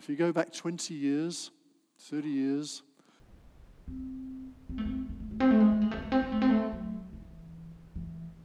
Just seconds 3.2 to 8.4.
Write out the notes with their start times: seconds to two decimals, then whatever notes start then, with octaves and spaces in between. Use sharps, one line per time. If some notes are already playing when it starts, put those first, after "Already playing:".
3.88 C4
4.69 C4
4.78 A3
4.85 C4
5.09 A3
5.20 A3
5.31 A3
5.40 C4
5.51 A3
5.60 G#3
5.71 A3
5.82 G#3
5.91 A3
5.97 C4
6.02 A3
6.12 C4
6.22 C4
6.32 A3
6.42 C4
6.50 A3
6.73 F#3
7.13 E3
7.96 E3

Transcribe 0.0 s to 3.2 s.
If you go back 20 years, 30 years,